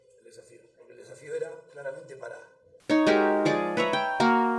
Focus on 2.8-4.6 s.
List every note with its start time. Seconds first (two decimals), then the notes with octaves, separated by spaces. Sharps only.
2.90 D#4 C#5
3.07 G#3 F#4 G4 A#4
3.45 F3 G#4 D5
3.77 B4 C#5 E5 A#5
3.93 G5
4.20 A#3 F#4 A#4